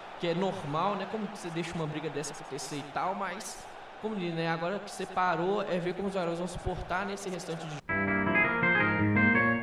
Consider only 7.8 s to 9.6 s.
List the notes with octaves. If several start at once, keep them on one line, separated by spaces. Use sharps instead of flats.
G2 E4
A#3 E4
F3 E4
G#4
A#3 A#4
F3 C5
G#4
G#2 A#4
G#2
A#3 C5
A#2 C#5